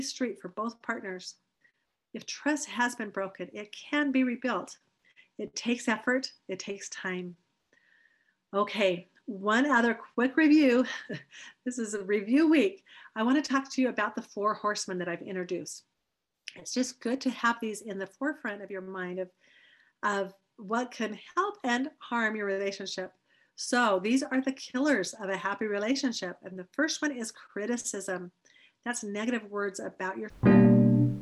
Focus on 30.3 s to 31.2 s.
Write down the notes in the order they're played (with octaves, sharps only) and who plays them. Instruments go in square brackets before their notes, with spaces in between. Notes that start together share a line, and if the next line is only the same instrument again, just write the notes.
[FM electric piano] B2 G3 A#3 D4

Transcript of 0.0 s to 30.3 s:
street for both partners. If trust has been broken, it can be rebuilt. It takes effort, it takes time. Okay, one other quick review. this is a review week. I want to talk to you about the four horsemen that I've introduced. It's just good to have these in the forefront of your mind of, of what can help and harm your relationship. So, these are the killers of a happy relationship. And the first one is criticism. That's negative words about your